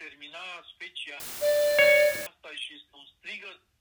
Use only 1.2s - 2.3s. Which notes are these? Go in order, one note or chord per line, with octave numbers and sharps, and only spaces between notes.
D5
C#5